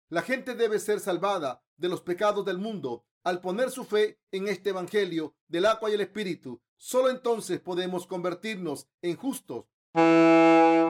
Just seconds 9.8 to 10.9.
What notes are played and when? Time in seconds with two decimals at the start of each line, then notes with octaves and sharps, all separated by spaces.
9.97 E3